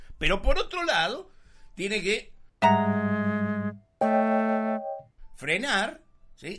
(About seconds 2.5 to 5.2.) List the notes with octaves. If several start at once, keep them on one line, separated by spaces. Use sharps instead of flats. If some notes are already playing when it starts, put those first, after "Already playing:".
G#2 G3 G#3 E5 F#5 A#5
A3 C#5 D#5 G5